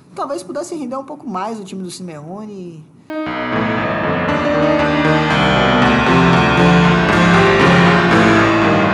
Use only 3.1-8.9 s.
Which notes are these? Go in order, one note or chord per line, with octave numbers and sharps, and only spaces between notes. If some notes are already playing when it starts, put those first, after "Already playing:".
Already playing: D#4
B1
A2 E3
G1
F2 D3
D#2 D4
D4
D#3
D#4
D#2 D4
D#3
C2
B2
D2
C3 F3
D2
D3 F3
A#1
G#2 F3
G#1 G4
F#2 C#3 F3
A#1 F4
A2 E3
A1
G2 D#3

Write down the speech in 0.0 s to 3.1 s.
talvez pudesse render um pouco mais o time do Simeone.